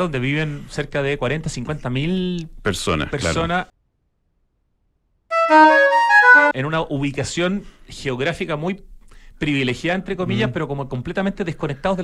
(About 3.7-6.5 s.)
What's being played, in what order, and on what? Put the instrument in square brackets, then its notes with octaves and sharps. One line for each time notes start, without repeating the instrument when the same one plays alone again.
[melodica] E5
D#4
C#5
A#5
G#5
B4
D4